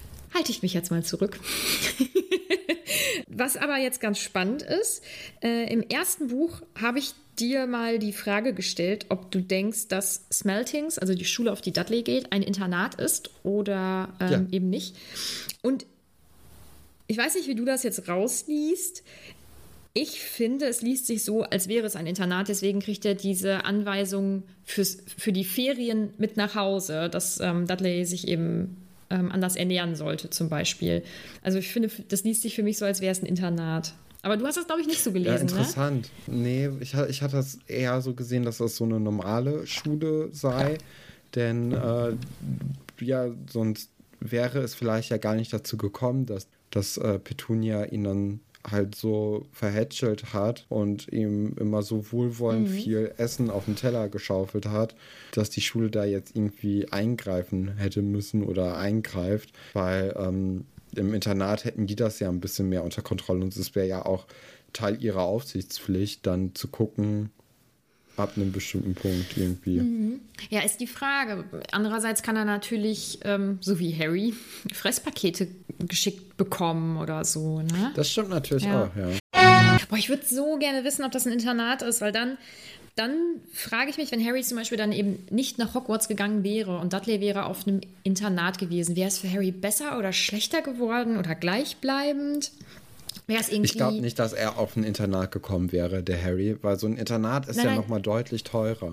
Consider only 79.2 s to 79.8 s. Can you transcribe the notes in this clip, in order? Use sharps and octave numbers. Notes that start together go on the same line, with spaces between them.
A#1 A2 F3 F#4 F#5